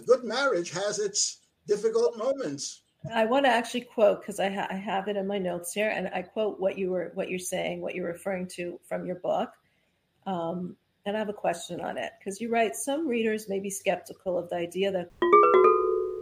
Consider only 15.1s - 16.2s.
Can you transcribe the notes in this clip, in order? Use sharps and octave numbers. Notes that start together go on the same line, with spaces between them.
F4
G#4
B4
F#4
A4